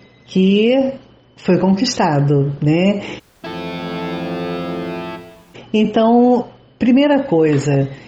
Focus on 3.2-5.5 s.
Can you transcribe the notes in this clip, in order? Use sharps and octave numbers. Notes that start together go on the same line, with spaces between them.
F2 E3 F3 E4 A4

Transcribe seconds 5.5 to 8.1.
Então, primeira coisa,